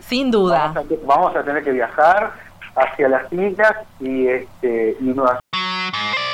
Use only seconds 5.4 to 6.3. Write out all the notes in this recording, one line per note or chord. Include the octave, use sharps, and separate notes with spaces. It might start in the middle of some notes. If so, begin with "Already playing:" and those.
F#3
G#2
C5 D5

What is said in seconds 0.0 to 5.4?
Sin duda. Vamos a, tener que viajar hacia las islas y, este, y Nueva